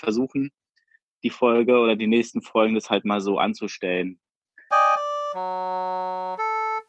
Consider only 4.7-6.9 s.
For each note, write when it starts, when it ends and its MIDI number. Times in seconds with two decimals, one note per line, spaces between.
4.71 4.95 74
4.71 4.95 75
4.71 4.95 79
4.71 4.95 80
4.96 5.32 74
5.34 6.34 54
6.38 6.78 69